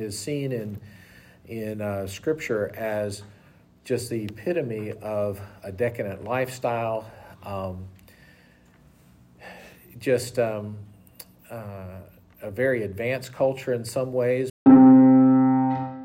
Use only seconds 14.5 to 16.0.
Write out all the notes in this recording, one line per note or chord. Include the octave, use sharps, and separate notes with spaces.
C3